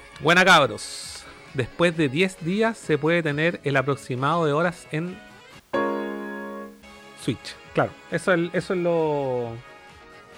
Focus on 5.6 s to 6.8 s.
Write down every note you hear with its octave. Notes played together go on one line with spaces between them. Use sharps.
G#3 C#4 F4 A#4 C#5